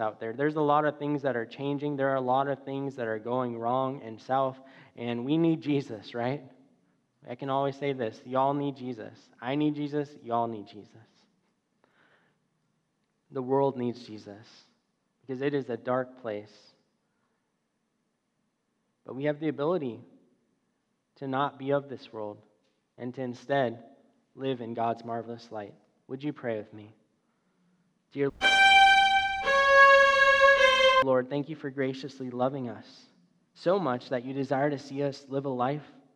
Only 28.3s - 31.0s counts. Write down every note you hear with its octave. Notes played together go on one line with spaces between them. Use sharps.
G5
C#5
C5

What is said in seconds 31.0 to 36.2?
Lord, thank you for graciously loving us so much that you desire to see us live a life